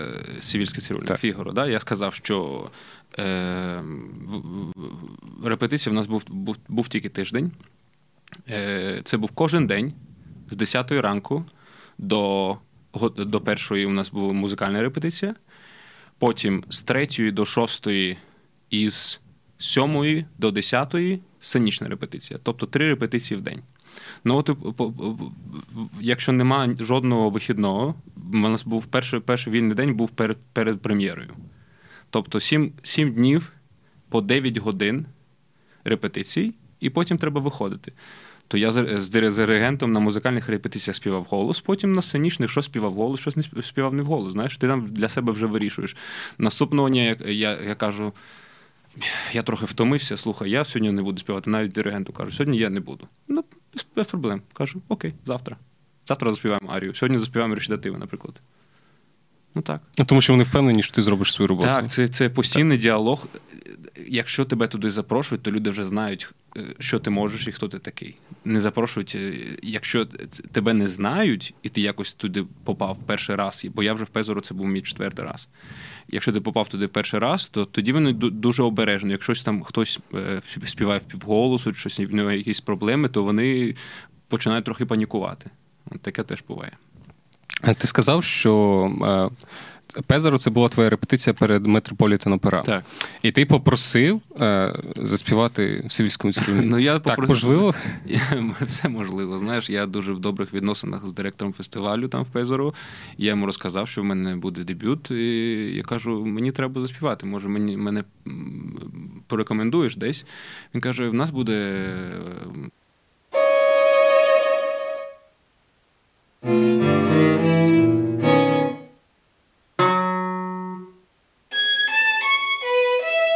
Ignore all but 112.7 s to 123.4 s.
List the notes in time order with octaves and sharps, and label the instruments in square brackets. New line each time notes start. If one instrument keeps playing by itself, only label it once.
[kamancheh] C#5 D#5
[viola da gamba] B2 A3 F4
G2 D3 G3
D#3
E3 E4
A#2
D#3 B3 C#4
[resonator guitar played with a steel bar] F#3
[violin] G#6
A5
C#6
B4
E5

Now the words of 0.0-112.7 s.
Сівільське цирюльне Фігаро. Да? Я сказав, що е, в репетиції в нас був, був, був тільки тиждень. Е, Це був кожен день з 10 ранку до до першої у нас була музикальна репетиція. Потім з третьої до шостої і з сьомої до десятої сценічна репетиція. Тобто три репетиції в день. Ну, от, якщо немає жодного вихідного, у нас був перший перший вільний день був перед перед прем'єрою. Тобто сім 7 днів по 9 годин репетицій, і потім треба виходити то я з диригентом на музикальних репетиціях співав голос, потім на сценічних що співав голос, щось не співав не в голос. Знаєш, ти там для себе вже вирішуєш. Наступного дня я, я, я кажу. Я трохи втомився, слухай, я сьогодні не буду співати. Навіть диригенту кажу, сьогодні я не буду. Ну, без проблем. Кажу, окей, завтра. Завтра заспіваємо арію. Сьогодні заспіваємо речитативи, наприклад. Ну так. Тому що вони впевнені, що ти зробиш свою роботу. Так, це це постійний так. діалог. Якщо тебе туди запрошують, то люди вже знають, що ти можеш і хто ти такий. Не запрошують, якщо тебе не знають, і ти якось туди попав перший раз, бо я вже в Пезору це був мій четвертий раз. Якщо ти попав туди перший раз, то тоді вони дуже обережні. Якщо там хтось співає в півголосу, щось в нього якісь проблеми, то вони починають трохи панікувати. Таке теж буває. Ти сказав, що Пезаро це була твоя репетиція перед Метрополітен Опера. Так. І ти попросив е, заспівати в Сивільському церкві. Ну, я так, можливо? Все можливо. Знаєш, я дуже в добрих відносинах з директором фестивалю там в Пезаро. Я йому розказав, що в мене буде дебют. І я кажу, мені треба заспівати. Може, мені мене порекомендуєш десь. Він каже: в нас буде.